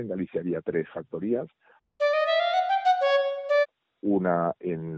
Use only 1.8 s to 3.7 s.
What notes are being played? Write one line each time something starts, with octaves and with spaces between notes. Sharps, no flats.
D5
D#5
E5
F5
F#5
G5
F#5
C#5
D5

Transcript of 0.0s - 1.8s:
En Galicia había tres factorías.